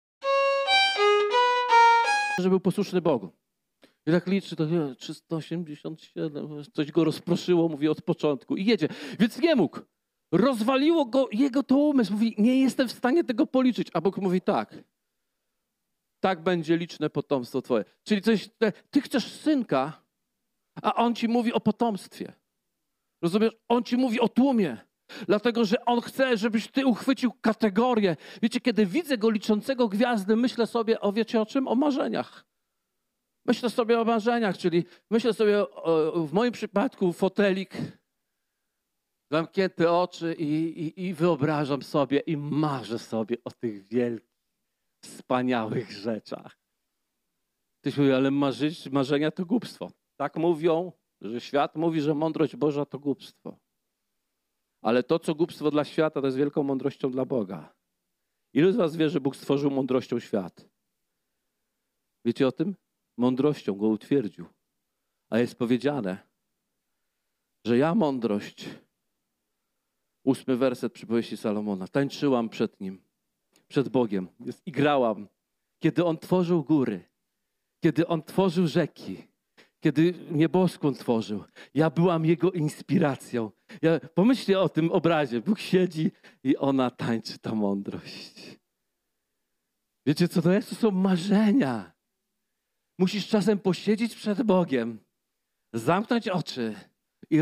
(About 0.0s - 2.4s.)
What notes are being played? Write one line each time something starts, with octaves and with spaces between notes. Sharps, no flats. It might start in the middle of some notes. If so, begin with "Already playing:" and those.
C#5
G5
G#4
B4
A#4
G#5